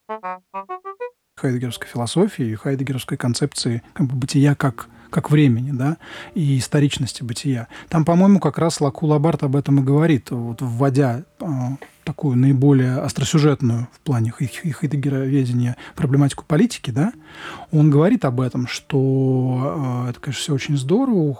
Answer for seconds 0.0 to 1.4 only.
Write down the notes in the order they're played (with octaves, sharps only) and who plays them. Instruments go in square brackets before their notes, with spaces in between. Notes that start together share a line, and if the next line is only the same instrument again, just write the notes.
[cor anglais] A3
F#3
G3
F#4
G4
B4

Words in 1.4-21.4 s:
хайдегеровской философии и хайдегеровской концепции как бы, бытия как как времени, да, и историчности бытия. Там, по-моему, как раз Лаку Лабарт об этом и говорит, вот вводя э, такую наиболее остросюжетную в плане Хайдегероведения проблематику политики, да, он говорит об этом, что э, это, конечно, все очень здорово.